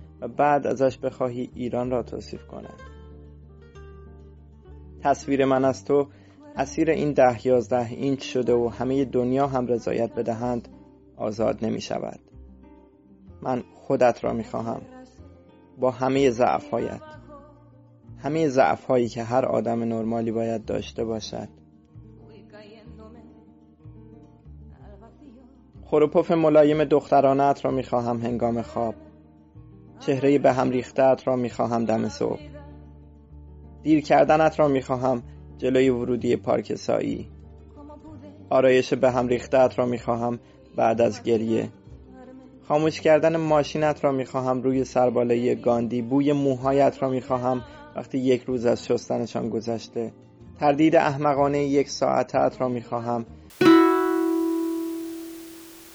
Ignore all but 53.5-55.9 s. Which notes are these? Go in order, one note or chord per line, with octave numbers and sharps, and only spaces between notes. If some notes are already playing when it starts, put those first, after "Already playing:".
E4 F#4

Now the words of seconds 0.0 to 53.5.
و بعد ازش بخواهی ایران را توصیف کند تصویر من از تو اسیر این ده یازده اینچ شده و همه دنیا هم رضایت بدهند آزاد نمی شود من خودت را می خواهم با همه ضعفهایت. همه ضعف هایی که هر آدم نرمالی باید داشته باشد. خروپف ملایم دخترانت را می‌خواهم هنگام خواب. چهره به هم ریختت را می‌خواهم دم صبح. دیر کردنت را می‌خواهم جلوی ورودی پارک سایی. آرایش به هم ریختت را می‌خواهم بعد از گریه. خاموش کردن ماشینت را می‌خواهم روی سربالایی گاندی بوی موهایت را می‌خواهم وقتی یک روز از شستنشان گذشته تردید احمقانه یک ساعتت را می‌خواهم.